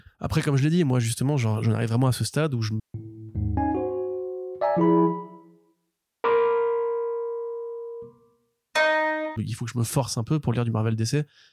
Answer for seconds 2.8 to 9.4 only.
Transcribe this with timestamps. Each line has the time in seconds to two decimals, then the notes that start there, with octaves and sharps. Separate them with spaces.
2.94 A2
3.35 D#2 G#2
3.57 C#4 D#4 G#5
3.75 F#4 C5
4.61 D5 E5 G#5 A#5
4.77 F3 E4 G#4 B5
6.24 A#4 B5 C6 D6 F6
8.75 D#4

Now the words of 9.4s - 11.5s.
il faut que je me force un peu pour lire du Marvel DC